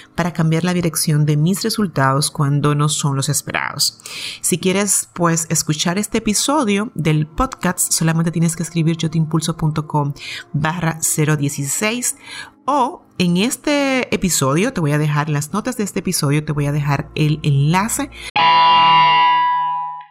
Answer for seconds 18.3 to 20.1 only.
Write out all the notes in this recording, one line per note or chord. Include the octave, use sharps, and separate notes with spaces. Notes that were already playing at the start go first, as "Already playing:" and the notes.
G#5 B5